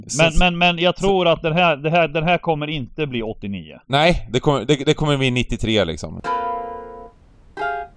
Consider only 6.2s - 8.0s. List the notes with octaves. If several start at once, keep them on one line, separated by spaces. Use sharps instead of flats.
A#3 C4 F4 A4 B4
G4 G#4 F5